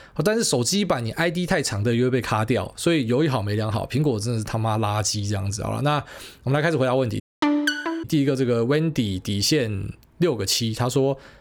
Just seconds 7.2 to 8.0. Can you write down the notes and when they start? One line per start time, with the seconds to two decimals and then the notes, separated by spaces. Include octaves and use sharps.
7.42 D4
7.67 F#6
7.86 E4